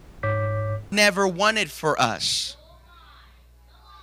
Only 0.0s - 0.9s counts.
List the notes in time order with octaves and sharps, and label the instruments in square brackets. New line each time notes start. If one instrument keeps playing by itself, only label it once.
[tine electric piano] G#2 C#5 D6 G6 B6